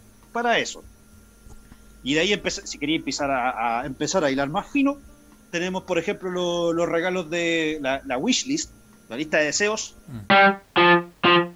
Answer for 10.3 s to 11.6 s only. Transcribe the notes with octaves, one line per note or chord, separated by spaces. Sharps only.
G3
F3
F3